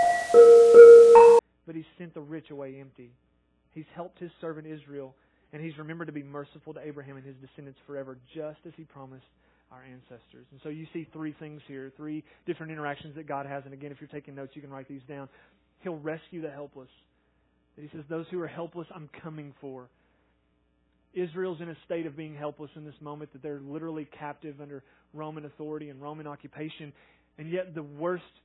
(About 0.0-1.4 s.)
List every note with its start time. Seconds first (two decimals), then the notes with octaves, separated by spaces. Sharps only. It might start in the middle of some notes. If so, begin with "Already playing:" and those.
Already playing: F5
0.34 A#4
0.74 A#4
1.15 A#5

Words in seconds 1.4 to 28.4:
but He's sent the rich away empty. He's helped His servant Israel, and He's remembered to be merciful to Abraham and his descendants forever, just as He promised our ancestors. And so you see three things here, three different interactions that God has. And again, if you're taking notes, you can write these down. He'll rescue the helpless. He says, Those who are helpless, I'm coming for. Israel's in a state of being helpless in this moment, that they're literally captive under Roman authority and Roman occupation. And yet, the worst